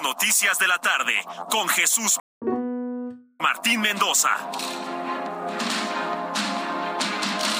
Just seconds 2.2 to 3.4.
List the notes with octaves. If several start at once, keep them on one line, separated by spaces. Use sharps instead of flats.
A#3
F#4
B3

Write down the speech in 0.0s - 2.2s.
Noticias de la tarde con Jesús